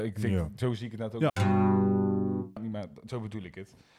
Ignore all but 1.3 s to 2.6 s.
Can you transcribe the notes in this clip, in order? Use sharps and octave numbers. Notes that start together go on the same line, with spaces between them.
G2 B2